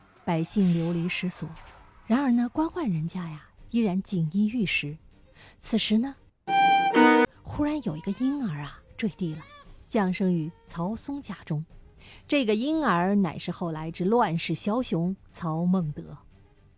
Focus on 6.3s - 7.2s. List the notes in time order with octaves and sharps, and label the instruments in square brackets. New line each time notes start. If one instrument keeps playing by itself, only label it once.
[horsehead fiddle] G5
[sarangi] B3 [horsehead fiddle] D#4 A#4